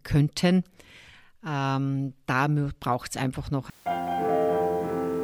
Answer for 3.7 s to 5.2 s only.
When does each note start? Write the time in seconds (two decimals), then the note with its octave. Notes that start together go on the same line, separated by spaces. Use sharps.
3.86 F2 F5 G5
4.07 F5 G5
4.18 C3 E3 A3
4.28 D#5 F5
4.49 F2 F5 G5
4.81 C3 E3 A3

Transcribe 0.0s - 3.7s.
könnten. Ähm, da braucht es einfach noch